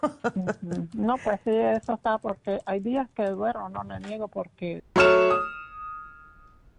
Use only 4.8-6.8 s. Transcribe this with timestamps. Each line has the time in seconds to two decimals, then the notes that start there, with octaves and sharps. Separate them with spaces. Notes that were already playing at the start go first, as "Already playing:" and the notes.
4.96 F#3 A3 C#5 F6 E7
5.30 D#6